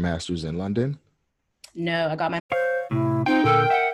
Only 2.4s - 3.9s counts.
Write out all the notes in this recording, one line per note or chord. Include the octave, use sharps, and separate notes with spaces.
C5 C#5 F5
A2 C3 E4
C4 D#4 F4 G5
A#2 D3 A4 A#4
E5 F#5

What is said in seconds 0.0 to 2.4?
masters in London? No, I got my